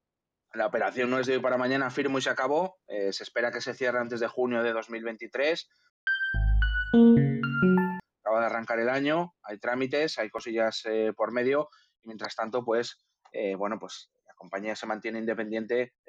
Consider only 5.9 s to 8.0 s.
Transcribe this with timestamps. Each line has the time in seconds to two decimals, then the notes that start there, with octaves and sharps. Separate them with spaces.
6.07 G6
6.34 G#1
6.62 F#6
6.94 A#3
7.17 C#3
7.43 F6
7.62 F#3
7.77 A5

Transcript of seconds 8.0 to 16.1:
Acaba de arrancar el año, hay trámites, hay cosillas por medio. Y mientras tanto, pues, bueno, pues la compañía se mantiene independiente